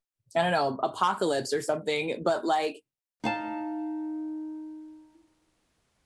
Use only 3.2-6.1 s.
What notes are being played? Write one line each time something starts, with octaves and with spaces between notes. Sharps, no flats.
D#4 F5 A5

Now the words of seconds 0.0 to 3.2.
I don't know apocalypse or something but like